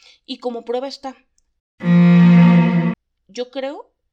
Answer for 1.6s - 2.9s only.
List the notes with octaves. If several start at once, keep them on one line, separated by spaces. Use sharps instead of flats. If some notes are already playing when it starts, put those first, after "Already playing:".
F3 A#3